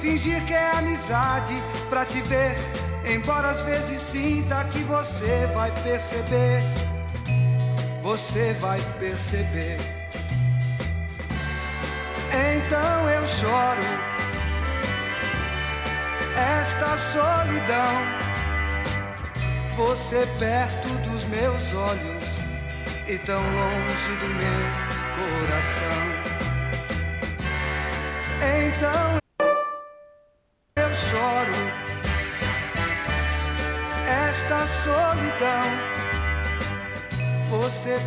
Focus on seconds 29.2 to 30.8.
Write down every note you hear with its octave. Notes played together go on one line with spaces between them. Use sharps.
D5